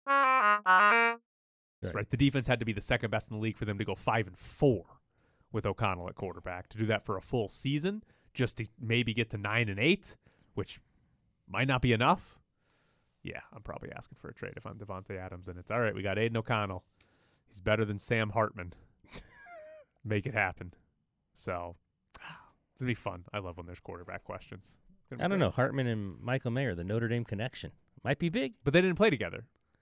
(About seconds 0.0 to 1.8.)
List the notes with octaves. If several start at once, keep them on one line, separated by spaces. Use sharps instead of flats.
C#4
C4
G#3
F#3
G#3
A#3